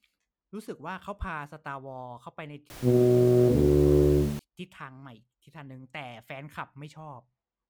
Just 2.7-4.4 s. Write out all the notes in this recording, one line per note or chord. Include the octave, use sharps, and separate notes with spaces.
B2
D2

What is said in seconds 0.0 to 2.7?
รู้สึกว่าเขาพา Star Wars เข้าไปใน